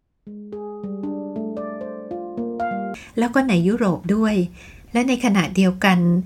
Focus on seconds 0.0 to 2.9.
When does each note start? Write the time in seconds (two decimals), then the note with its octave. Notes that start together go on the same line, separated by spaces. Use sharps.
0.27 G#3
0.53 G#4
0.84 G3
1.03 D4
1.36 A3
1.57 D5
1.81 C5
2.11 F4
2.37 A#3
2.60 F5
2.71 G3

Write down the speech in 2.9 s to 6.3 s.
แล้วก็ในยุโรปด้วยและในขณะเดียวกัน